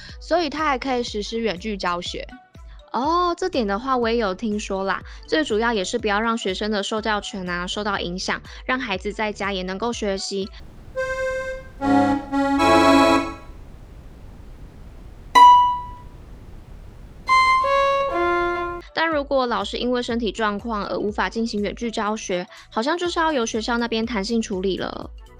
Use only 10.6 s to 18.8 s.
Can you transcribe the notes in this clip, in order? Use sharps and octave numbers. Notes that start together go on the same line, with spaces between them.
C5
G#2 C#4
C#4
F2 C#4 E4 G#5 C#6 E6
B5
C6
C#5
F4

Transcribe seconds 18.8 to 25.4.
但如果老师因为身体状况而无法进行远距教学，好像就是要由学校那边弹性处理了。